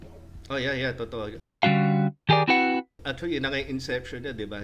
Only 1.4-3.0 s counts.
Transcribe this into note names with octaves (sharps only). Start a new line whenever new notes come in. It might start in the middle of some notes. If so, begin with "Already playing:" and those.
D3 G3 C#4 F#4 F5
D#3 G4 G#4 A#4 D5
C4 E4 F#4 B4 F#5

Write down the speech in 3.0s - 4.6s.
Actually, yun nga Inception na, 'di ba?